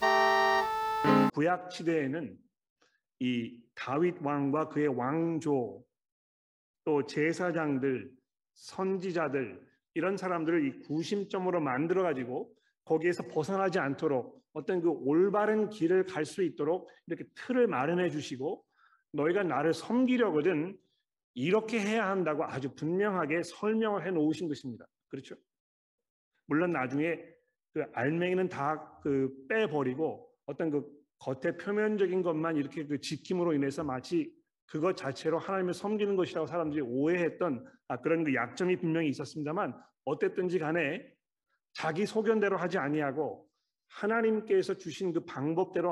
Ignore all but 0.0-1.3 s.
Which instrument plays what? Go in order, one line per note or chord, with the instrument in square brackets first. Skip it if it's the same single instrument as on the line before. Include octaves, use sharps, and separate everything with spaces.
[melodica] A3 G4 A#5
A4
[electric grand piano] D3 G#3 C4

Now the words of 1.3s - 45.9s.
구약 시대에는 이 다윗 왕과 그의 왕조 또 제사장들 선지자들 이런 사람들을 이 구심점으로 만들어 가지고 거기에서 벗어나지 않도록 어떤 그 올바른 길을 갈수 있도록 이렇게 틀을 마련해 주시고 너희가 나를 섬기려거든 이렇게 해야 한다고 아주 분명하게 설명을 해 놓으신 것입니다. 그렇죠? 물론 나중에 그 알맹이는 다그 빼버리고 어떤 그 겉에 표면적인 것만 이렇게 그 지킴으로 인해서 마치 그것 자체로 하나님을 섬기는 것이라고 사람들이 오해했던 아, 그런 그 약점이 분명히 있었습니다만 어땠든지 간에 자기 소견대로 하지 아니하고 하나님께서 주신 그 방법대로